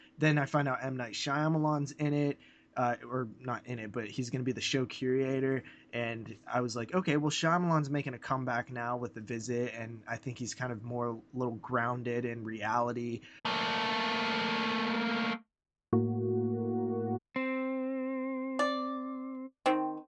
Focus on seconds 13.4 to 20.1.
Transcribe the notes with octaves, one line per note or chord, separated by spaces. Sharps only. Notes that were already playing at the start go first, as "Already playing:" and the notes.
A3 A#3
A2 A#3 F#4
C4
D5
D#3 C4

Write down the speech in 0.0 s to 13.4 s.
Then I find out M Night Shyamalan's in it uh, or not in it, but he's going to be the show curator. And I was like, okay, well, Shyamalan's making a comeback now with The Visit, and I think he's kind of more little grounded in reality